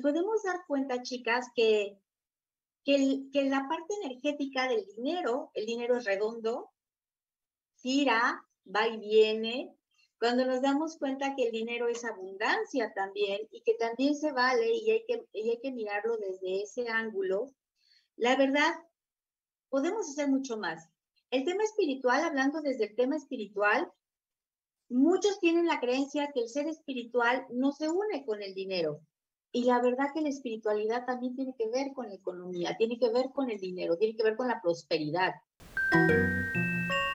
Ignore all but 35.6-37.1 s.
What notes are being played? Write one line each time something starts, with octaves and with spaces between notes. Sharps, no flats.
G6
E3 E4 F#4 E5 A#6
F#2 B3 A#4 G#6
B2 F3 E7
C#5 C#6 A#6 F7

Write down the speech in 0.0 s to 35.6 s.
podemos dar cuenta, chicas, que, que, la parte energética del dinero, el dinero es redondo, gira, va y viene. Cuando nos damos cuenta que el dinero es abundancia también y que también se vale y hay que, y hay que mirarlo desde ese ángulo, la verdad, podemos hacer mucho más. El tema espiritual, hablando desde el tema espiritual, muchos tienen la creencia que el ser espiritual no se une con el dinero. Y la verdad que la espiritualidad también tiene que ver con la economía, tiene que ver con el dinero, tiene que ver con la prosperidad.